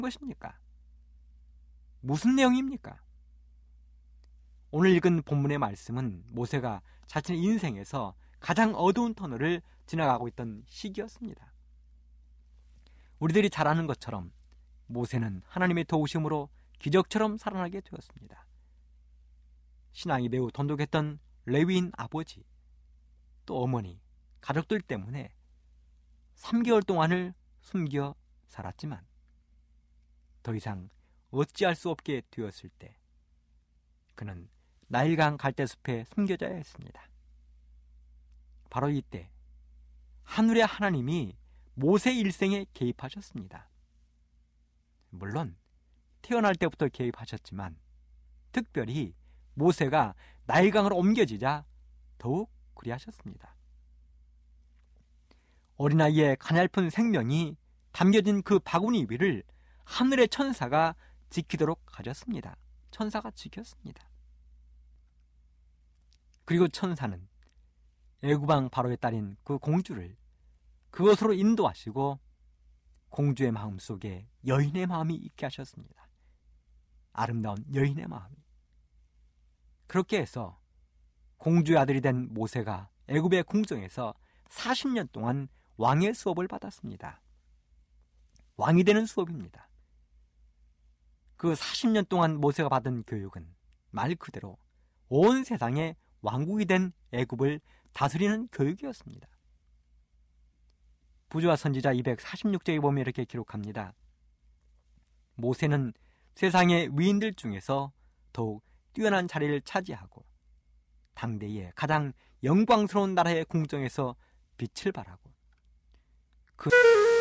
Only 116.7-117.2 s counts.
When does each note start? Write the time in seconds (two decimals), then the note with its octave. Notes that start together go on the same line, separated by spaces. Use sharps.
116.72 B4
116.83 A#4
116.95 G#4
117.05 A#4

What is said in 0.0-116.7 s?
것입니까? 무슨 내용입니까? 오늘 읽은 본문의 말씀은 모세가 자신의 인생에서 가장 어두운 터널을 지나가고 있던 시기였습니다. 우리들이 잘 아는 것처럼 모세는 하나님의 도우심으로 기적처럼 살아나게 되었습니다. 신앙이 매우 돈독했던 레위인 아버지, 또 어머니, 가족들 때문에 3개월 동안을 숨겨 살았지만 더 이상 어찌할 수 없게 되었을 때 그는 나일강 갈대숲에 숨겨져야 했습니다. 바로 이때 하늘의 하나님이 모세 일생에 개입하셨습니다. 물론 태어날 때부터 개입하셨지만 특별히 모세가 나일강으로 옮겨지자 더욱 그리하셨습니다. 어린아이의 가냘픈 생명이 담겨진 그 바구니 위를 하늘의 천사가 지키도록 하셨습니다. 천사가 지켰습니다. 그리고 천사는 애구방 바로의 딸인 그 공주를 그것으로 인도하시고 공주의 마음 속에 여인의 마음이 있게 하셨습니다. 아름다운 여인의 마음이. 그렇게 해서 공주의 아들이 된 모세가 애굽의 궁정에서 40년 동안 왕의 수업을 받았습니다. 왕이 되는 수업입니다. 그 40년 동안 모세가 받은 교육은 말 그대로 온 세상에 왕국이 된 애굽을 다스리는 교육이었습니다. 부조와 선지자 246쪽에 보면 이렇게 기록합니다. 모세는 세상의 위인들 중에서 더욱 뛰어난 자리를 차지하고 당대의 가장 영광스러운 나라의 궁정에서 빛을 발하고 그